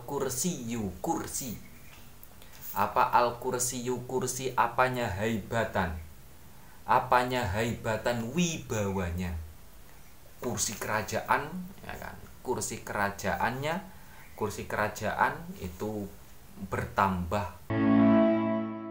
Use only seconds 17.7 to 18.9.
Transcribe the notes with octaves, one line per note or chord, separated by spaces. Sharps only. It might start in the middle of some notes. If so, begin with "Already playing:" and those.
Already playing: A2 A3 C#4
E4